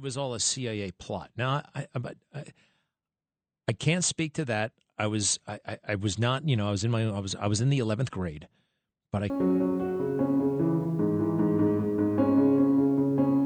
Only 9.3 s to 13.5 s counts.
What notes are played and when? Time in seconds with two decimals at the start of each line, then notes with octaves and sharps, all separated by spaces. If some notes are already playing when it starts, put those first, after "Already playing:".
Already playing: C#4
9.40 F#3
9.60 F#3
9.80 F#4
10.00 C#3
10.19 C#4
10.40 C#3
10.59 E3
10.79 E3
10.99 G#2
11.19 E3
11.39 G#2
11.59 G#2
11.79 G#2
11.98 G#2
12.18 C#4
12.38 C#3
12.58 C#4
12.78 C#3
12.98 C#3
13.18 C#4